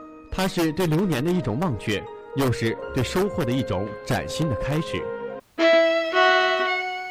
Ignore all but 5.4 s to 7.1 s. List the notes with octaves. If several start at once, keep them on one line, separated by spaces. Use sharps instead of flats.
E4 E5
F#4 E5
F#5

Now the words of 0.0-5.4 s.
它是对流年的一种忘却，又是对收获的一种崭新的开始。